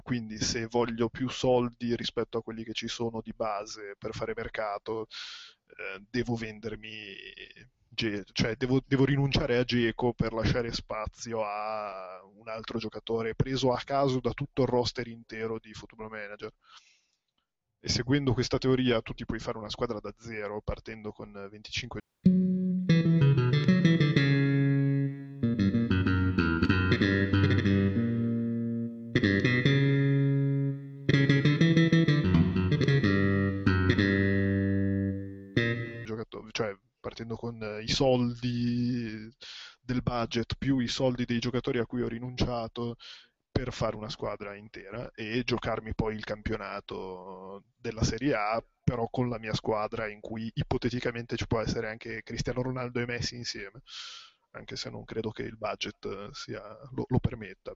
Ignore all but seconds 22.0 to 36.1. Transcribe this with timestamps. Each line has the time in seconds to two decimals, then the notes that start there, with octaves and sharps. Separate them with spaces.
22.26 F#3
22.89 E3
23.05 E3
23.21 C#3
23.37 B2
23.53 D3
23.68 F#3
23.84 E3
24.00 D3
24.16 C#3
25.43 A#2
25.59 G2
25.74 A#2
25.90 F#2
26.06 F#2
26.38 E2
26.62 E2
26.69 F#2
26.91 A#2
27.01 G2
27.33 G2
27.43 C#3
27.50 B2
27.57 A#2
27.65 G2
27.96 A#2
29.15 A#2
29.23 G2
29.44 B2
29.65 C#3
31.09 B2
31.13 C#3
31.29 C#3
31.45 D3
31.61 E3
31.76 E3
31.92 E3
32.08 D3
32.24 F#2
32.34 E2
32.40 F#2
32.55 F#2
32.71 D3
32.81 B2
32.88 C#3
33.03 G2
33.66 F#2
33.89 A#2
33.98 G2
35.57 A#2